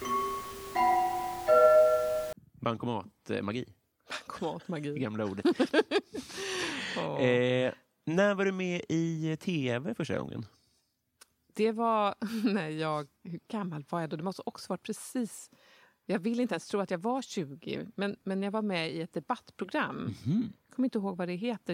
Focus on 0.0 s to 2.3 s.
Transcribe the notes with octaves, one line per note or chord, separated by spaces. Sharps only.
G4 C#6
F4 F#5 G5 B5
B4 D#5 G5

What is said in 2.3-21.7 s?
Bankomat-magi, kom åt det magi. gamla ordet. Åh. eh, när var du med i tv första gången? Det var när jag, hur gammal var jag då? Det måste också varit precis, jag vill inte ens tro att jag var 20, men, men jag var med i ett debattprogram. Jag kommer inte ihåg vad det heter.